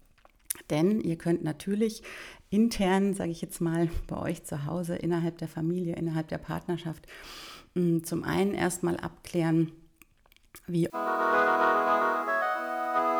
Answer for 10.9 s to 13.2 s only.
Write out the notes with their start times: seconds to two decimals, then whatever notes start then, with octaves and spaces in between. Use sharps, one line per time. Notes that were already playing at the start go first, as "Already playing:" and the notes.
10.93 G#3 B3 E4
11.06 F#4 A#4
11.19 F#4 A#4
11.32 G#4 B4
11.46 F#4 A#4
11.59 F#4 A#4
11.74 G#4
11.87 G#4
12.00 F#4 A#4
12.14 G#4
12.27 C#5 E5
12.41 D#5 F#5
12.55 B3 E4
12.95 G#4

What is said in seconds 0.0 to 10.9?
Denn ihr könnt natürlich intern, sage ich jetzt mal, bei euch zu Hause, innerhalb der Familie, innerhalb der Partnerschaft, zum einen erstmal abklären, wie